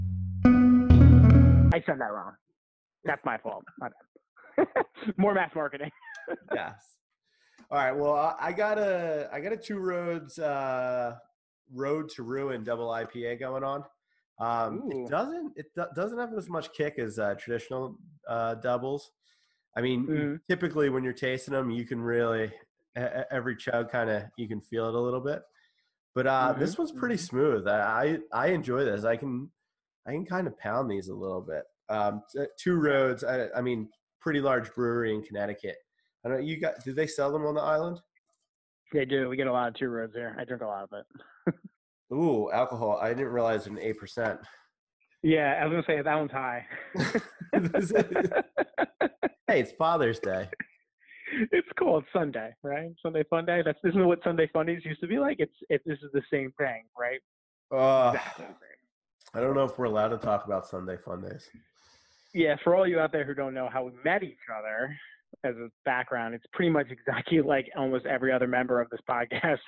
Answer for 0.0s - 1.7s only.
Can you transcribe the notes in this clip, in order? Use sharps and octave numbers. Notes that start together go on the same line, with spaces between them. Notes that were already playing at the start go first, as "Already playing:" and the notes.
Already playing: F#2
B3
E2 B2 B3
C#4
B3
A3
C#4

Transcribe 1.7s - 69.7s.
I said that wrong. That's my fault. My bad. more mass marketing. yes. All right. Well, I- I got a I got a two roads uh, road to ruin double IPA going on. Um, it doesn't it do- doesn't have as much kick as uh, traditional uh, doubles. I mean, Mhm. typically when you're tasting them, you can really every chug kind of you can feel it a little bit. But uh, this Mhm, one's pretty smooth. I, I I enjoy this. I can I can kind of pound these a little bit. Um, t- two roads. I, I mean, pretty large brewery in Connecticut. I don't. You got? Do they sell them on the island? They do. We get a lot of two roads here. I drink a lot of it. Ooh, alcohol. I didn't realize an eight percent. Yeah, I was gonna say that one's high. hey, it's Father's Day. it's cool. It's Sunday, right? Sunday fun day. That's this is what Sunday fundies used to be like. It's it. This is the same thing, right? Uh, Exactly. I don't know if we're allowed to talk about Sunday fun days. Yeah, for all you out there who don't know how we met each other as a background, it's pretty much exactly like almost every other member of this podcast.